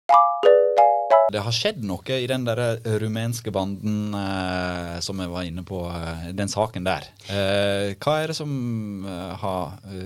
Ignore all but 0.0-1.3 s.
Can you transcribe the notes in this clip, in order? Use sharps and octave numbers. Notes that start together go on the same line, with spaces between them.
F5 G#5 B5 D6
G#4 B4 D5
D5 F5 G#5
C#5 E5 G#5 B5 E6